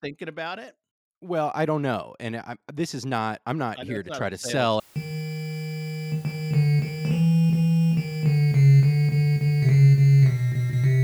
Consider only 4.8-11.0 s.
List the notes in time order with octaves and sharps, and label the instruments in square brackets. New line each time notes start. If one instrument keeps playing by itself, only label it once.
[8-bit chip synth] D#3
D#3
D3
D#3
F3
E3
E3
D#3
D3
C#3
D3
D3
D3
C3
C#3
C#3
C3
B2
B2
B2
C3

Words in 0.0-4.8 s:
thinking about it? Well, I don't know, and I this is not I'm not here to try to sell